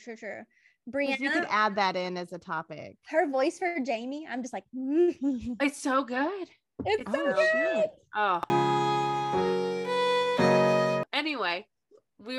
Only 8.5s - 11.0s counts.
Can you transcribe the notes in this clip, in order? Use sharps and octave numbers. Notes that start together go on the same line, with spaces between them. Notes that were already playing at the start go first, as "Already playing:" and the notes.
Already playing: C#3 F3 G#3 G#4
F#3 C#4 F#4 A#4
B4
C#3 F#3 A#3 C#4 D#5